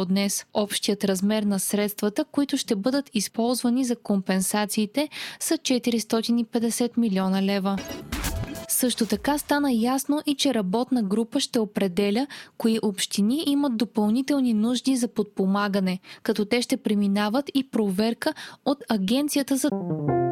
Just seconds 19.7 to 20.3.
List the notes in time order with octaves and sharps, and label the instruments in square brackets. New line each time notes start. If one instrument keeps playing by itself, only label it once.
[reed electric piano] G3
F3
D#3
D3
[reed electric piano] C3 [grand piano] F4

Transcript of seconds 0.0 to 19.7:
днес. Общият размер на средствата, които ще бъдат използвани за компенсациите, са 450 милиона лева. Също така стана ясно и че работна група ще определя кои общини имат допълнителни нужди за подпомагане, като те ще преминават и проверка от Агенцията за